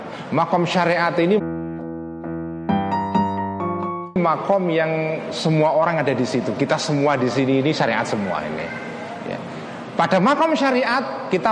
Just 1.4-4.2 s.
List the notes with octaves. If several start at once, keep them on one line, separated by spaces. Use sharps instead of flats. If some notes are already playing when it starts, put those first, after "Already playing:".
Already playing: E2
E2
E2
G2 G5
A#5
G2 A#5
A#5
F3 C#6
C#6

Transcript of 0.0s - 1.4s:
Makom syariat ini